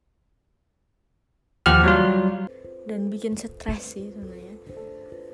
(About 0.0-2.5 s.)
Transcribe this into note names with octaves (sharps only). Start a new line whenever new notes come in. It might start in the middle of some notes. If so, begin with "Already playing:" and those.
D#2 F3 G4 F#5 F6
F#3 G3 F4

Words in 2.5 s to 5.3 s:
dan bikin stres sih sebenarnya.